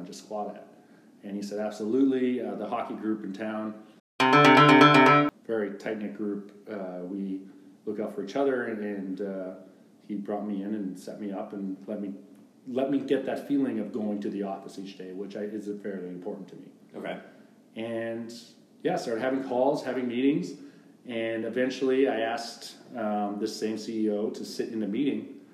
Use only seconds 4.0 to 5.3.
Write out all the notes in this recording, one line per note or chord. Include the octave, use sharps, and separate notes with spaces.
C3
D3
C3
D3
C3
D3
C3
D3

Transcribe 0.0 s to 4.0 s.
and just squat at. And he said, absolutely. Uh, the hockey group in town,